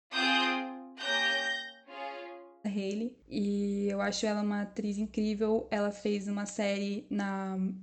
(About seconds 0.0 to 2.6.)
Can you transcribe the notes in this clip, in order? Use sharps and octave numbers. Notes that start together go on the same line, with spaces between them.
C4 F4 G#4 D#6 G6
A#3 C#4 G4 G6 A#6
C#4 F4 G#4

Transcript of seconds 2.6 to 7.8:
Hayley e eu acho ela uma atriz incrível. Ela fez uma série na